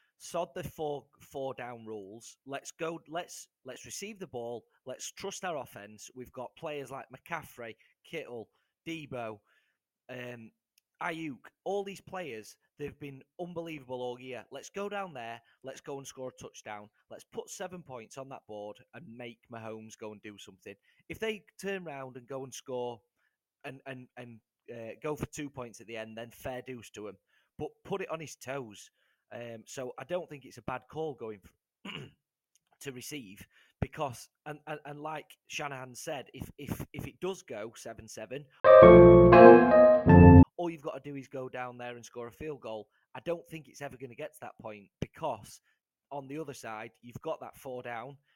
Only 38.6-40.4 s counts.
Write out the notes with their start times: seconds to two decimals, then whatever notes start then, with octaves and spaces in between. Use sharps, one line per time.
38.64 C5 C#5 D#5 D6
38.82 B1 F3 A3 C#6
39.32 A#3 F4 C5 E5 G#5
39.44 B3
39.71 D#5
40.06 G1 F2 A5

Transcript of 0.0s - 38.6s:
Sod the four four down rules. Let's go. Let's let's receive the ball. Let's trust our offense. We've got players like McCaffrey, Kittle, Deebo, um, Aiyuk, all these players, they've been unbelievable all year. Let's go down there. Let's go and score a touchdown. Let's put seven points on that board and make Mahomes go and do something. If they turn around and go and score and and and uh, go for two points at the end, then fair dues to him. But put it on his toes. Um, so I don't think it's a bad call going. To receive because and, and, and like Shanahan said, if if if it does go seven seven,